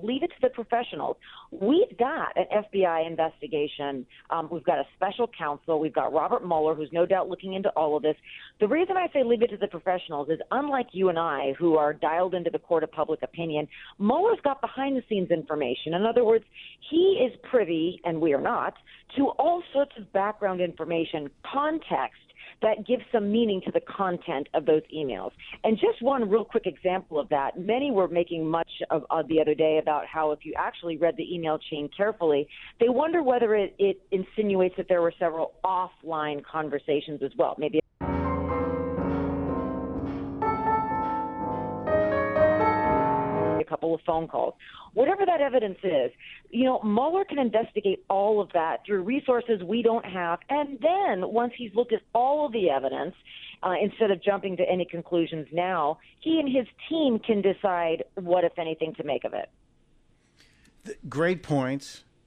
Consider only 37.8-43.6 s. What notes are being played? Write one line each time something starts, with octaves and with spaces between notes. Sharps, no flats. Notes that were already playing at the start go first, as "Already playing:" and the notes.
E2 C#3 F#3
C5 C6
F#2 E3 C4 C5 C6
F#1 E2 C#3 F#3 C#4
C2 C3 D#3 F#3 C4
G#1 F#2 C#3
C#2 C3 F#3 A3 A4 A5
A4 A5
F#2 D#3 F#3 C4
G#1 G#2 E3 C4
A2 F#3 C#4 D#4 G#4 D#5
C#5
G#1 G#2 F#3 D#4 D#5
A4 A5
E1 D#2 C#3 G#3
G#2 E3 G#3 D#4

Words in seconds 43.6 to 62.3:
a couple of phone calls. Whatever that evidence is, you know, Mueller can investigate all of that through resources we don't have. And then once he's looked at all of the evidence, uh, instead of jumping to any conclusions now, he and his team can decide what, if anything, to make of it. Great points.